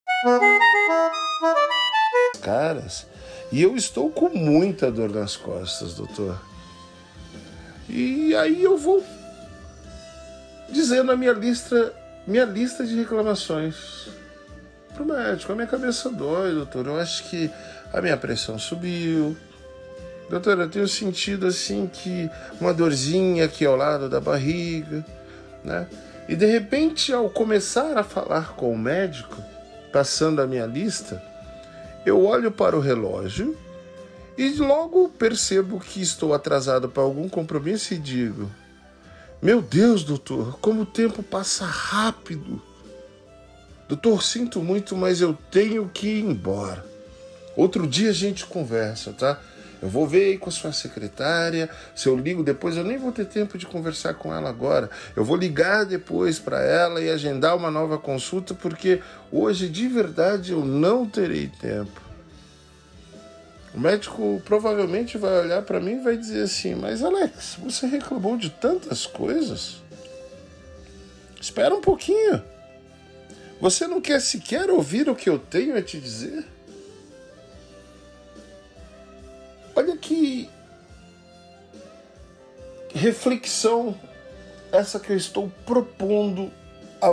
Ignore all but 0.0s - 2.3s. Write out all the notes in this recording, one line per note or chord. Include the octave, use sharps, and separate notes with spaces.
F#5
B3
G#4
A#5
G#4
E4
D#6
E4
D5
B5
A5
B4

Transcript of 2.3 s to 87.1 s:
caras, e eu estou com muita dor nas costas, doutor. E aí eu vou dizendo a minha lista, minha lista de reclamações pro médico. A minha cabeça dói, doutor. Eu acho que a minha pressão subiu, Doutora, eu tenho sentido assim que uma dorzinha aqui ao lado da barriga, né? E de repente, ao começar a falar com o médico, passando a minha lista, eu olho para o relógio e logo percebo que estou atrasado para algum compromisso e digo: Meu Deus, doutor, como o tempo passa rápido. Doutor, sinto muito, mas eu tenho que ir embora. Outro dia a gente conversa, tá? Eu vou ver aí com a sua secretária. Se eu ligo depois, eu nem vou ter tempo de conversar com ela agora. Eu vou ligar depois para ela e agendar uma nova consulta, porque hoje de verdade eu não terei tempo. O médico provavelmente vai olhar para mim e vai dizer assim: Mas Alex, você reclamou de tantas coisas? Espera um pouquinho. Você não quer sequer ouvir o que eu tenho a te dizer? Olha que reflexão essa que eu estou propondo a